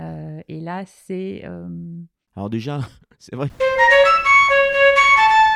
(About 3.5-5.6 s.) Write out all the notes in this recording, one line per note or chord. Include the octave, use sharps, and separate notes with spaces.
C5
A#5
C#5
E6
C#6
C#5
C#5
C#6
A5
A5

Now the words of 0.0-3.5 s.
et là, c'est alors déjà, c'est vrai